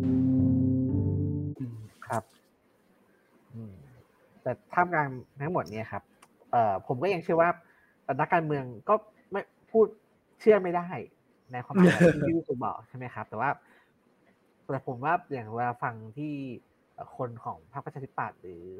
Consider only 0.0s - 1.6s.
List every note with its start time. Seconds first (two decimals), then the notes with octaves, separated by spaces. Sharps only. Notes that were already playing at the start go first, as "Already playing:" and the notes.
Already playing: G2 C3 F3 A#3 D4
0.38 G2 F3 A#3 D4
0.89 G2 D3 F3 A#3 D4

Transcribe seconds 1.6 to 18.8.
ครับอืมแต่ท่ามกลางทั้งหมดเนี่ยครับเอ่อผมก็ยังเชื่อว่านักการเมืองก็ไม่พูดเชื่อไม่ได้ในความหมายที่พี่สุบอกใช่ไหมครับ แต่ว่าแต่ผมว่าอย่างเวลาฟังที่คนของพรรคประชาธิปัตย์หรือ